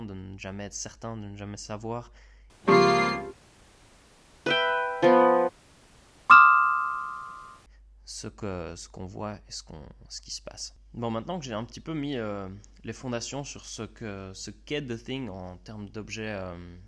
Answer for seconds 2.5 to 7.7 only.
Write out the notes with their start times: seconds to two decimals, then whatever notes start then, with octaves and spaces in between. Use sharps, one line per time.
2.68 C#2 F3 G3 A#3 C4 F4 G4 C7
4.46 B4 E5 G5
5.02 F3 B3
6.30 C6 D6 D#6 F6 E7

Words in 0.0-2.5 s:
de ne jamais être certain de ne jamais savoir